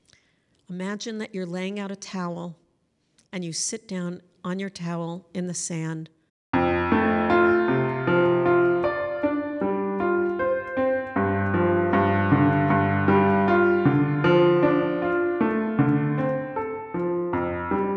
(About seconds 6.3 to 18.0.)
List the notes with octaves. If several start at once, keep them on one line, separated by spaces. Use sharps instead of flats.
F2
A3
F4
C3
F3
F4
D5
D4
G3
F4
C5
C4
G2
F3
G2
D3
G2
G3
F4
D3
F3
D4
F4
A3
D3
C4
A4
F3
F2
G3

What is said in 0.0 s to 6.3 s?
Imagine that you're laying out a towel and you sit down on your towel in the sand